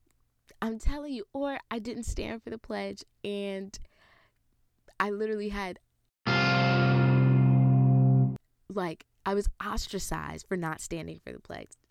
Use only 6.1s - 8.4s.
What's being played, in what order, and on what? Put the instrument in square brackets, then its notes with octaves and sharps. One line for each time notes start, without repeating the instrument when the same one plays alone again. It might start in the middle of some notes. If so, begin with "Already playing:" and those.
[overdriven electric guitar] C2 F4